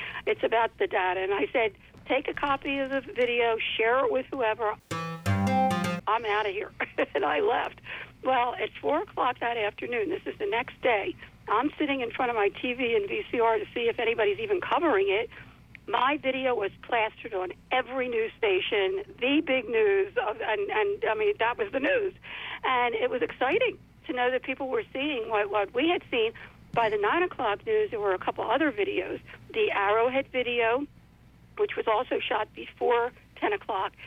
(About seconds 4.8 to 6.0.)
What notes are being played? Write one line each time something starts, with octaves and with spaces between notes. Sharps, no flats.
E3
G2
C4
F3
F3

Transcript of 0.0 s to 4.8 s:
It's about the data. And I said, take a copy of the video, share it with whoever.